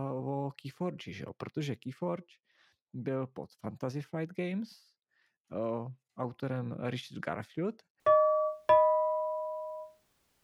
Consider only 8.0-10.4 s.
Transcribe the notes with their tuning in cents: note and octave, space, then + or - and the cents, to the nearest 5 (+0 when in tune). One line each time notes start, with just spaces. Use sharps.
D#5 -15 D6 -40
D#5 +0 B5 -5